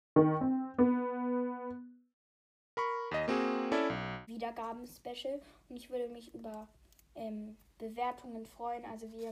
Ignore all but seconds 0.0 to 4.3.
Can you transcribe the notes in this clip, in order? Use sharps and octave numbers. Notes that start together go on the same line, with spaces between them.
D#3
C4
B3
A#4 B5 C#6
D#2 D#5
A#3 C4 F#4 G#4
C#4 E4 A4 D5 E5
B1